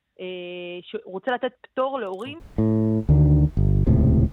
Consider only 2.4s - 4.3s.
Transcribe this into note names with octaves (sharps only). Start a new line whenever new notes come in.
A2
D2 D3 D#3
G1
D#1 C#2 A2 C3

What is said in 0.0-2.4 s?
אה, שהוא רוצה לתת פטור להורים okay.